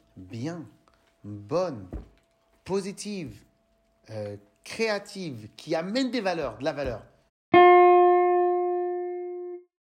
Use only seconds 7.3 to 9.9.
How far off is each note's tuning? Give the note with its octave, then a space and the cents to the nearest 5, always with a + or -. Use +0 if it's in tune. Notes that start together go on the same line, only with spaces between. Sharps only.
F4 +35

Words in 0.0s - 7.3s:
bien, bonnes, positives, euh, créatives, qui amènent des valeurs, de la valeur.